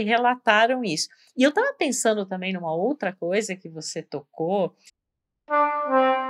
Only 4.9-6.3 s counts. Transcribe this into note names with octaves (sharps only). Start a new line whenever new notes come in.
D4
C4